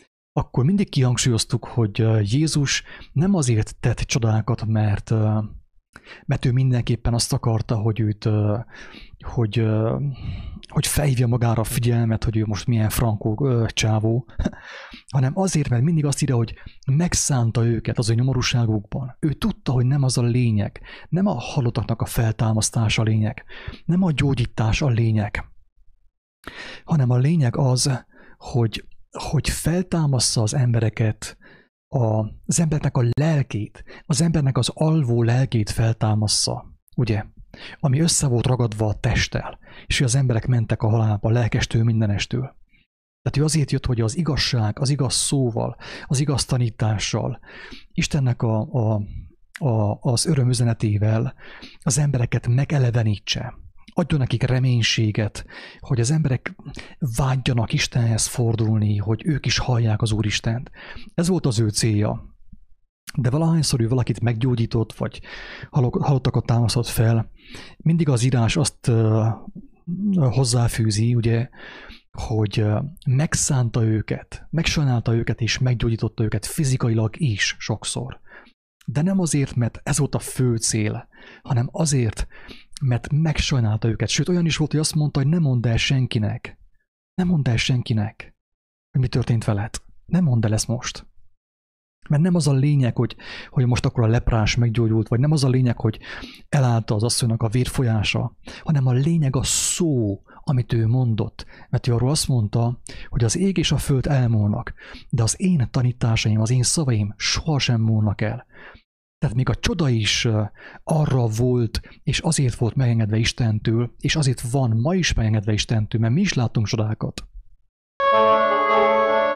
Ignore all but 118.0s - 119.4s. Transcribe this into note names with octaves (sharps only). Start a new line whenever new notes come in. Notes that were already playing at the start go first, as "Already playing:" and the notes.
Already playing: C#5
A3
D4
G#4
A3 C#5
A3
D4